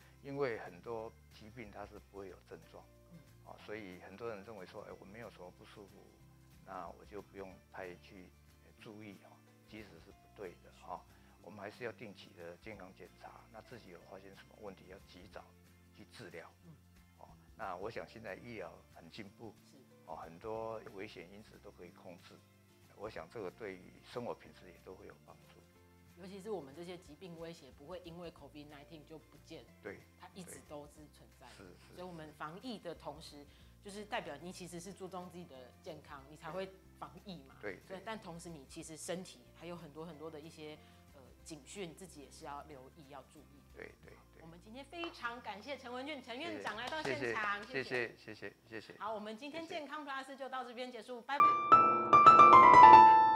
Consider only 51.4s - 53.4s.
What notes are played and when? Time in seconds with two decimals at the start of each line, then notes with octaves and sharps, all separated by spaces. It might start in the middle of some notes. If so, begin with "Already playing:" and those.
Already playing: D6
51.72 E6
52.13 D6
52.26 E6
52.39 D6
52.53 C6
52.63 B5
52.74 B5
52.83 A5
52.93 A5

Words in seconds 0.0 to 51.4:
因为很多疾病它是不会有症状，啊，所以很多人认为说，哎，我没有什么不舒服，那我就不用太去注意哦，其实是不对的哈。我们还是要定期的健康检查，那自己有发现什么问题，要及早去治疗。嗯，哦，那我想现在医疗很进步，是哦，很多危险因子都可以控制，我想这个对于生活品质也都会有帮助。尤其是我们这些疾病威胁不会因为 COVID-19 就不见，对，它一直都是存在。是是。所以我们防疫的同时，就是代表你其实是注重自己的健康，你才会防疫嘛。对。对，但同时你其实身体还有很多很多的一些呃警讯，自己也是要留意要注意。对对对。我们今天非常感谢陈文俊陈院长来到现场，谢谢谢谢谢谢。好，我们今天健康 Plus 就到这边结束，拜拜。